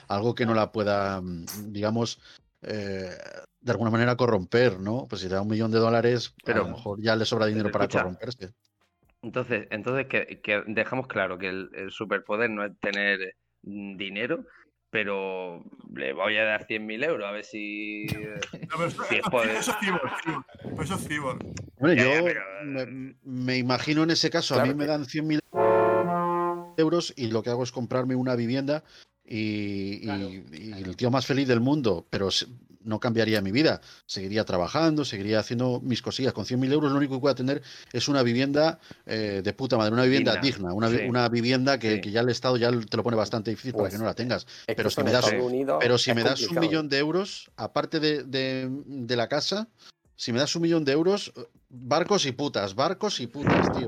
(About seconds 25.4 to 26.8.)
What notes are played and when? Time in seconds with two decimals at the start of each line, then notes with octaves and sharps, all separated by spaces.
25.55 A2 F3 F#3 F4 A4
26.03 F3